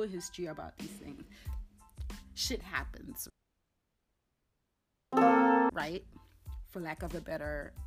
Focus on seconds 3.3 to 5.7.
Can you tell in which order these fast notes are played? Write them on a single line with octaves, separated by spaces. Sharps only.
C4 A4 A#3